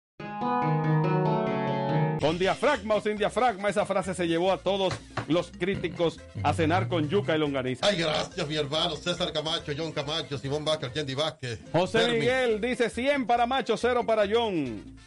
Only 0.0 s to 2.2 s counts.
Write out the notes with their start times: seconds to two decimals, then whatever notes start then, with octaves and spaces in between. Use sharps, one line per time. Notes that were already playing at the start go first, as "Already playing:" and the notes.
0.20 G#3
0.41 B3
0.62 D#3
0.84 D#3
1.04 F#3
1.25 A3
1.47 C#3
1.67 C#3
1.89 D#3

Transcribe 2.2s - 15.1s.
Con diafragma o sin diafragma, esa frase se llevó a todos los críticos a cenar con yuca y longaniza. Ay, gracias, mi hermano. César Camacho, John Camacho, Simón Vázquez, Yendi Vázquez. José Fermi. Miguel dice 100 para Macho, 0 para John.